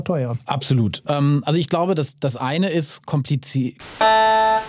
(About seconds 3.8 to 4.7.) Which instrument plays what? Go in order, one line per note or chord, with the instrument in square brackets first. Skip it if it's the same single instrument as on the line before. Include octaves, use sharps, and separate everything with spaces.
[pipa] A3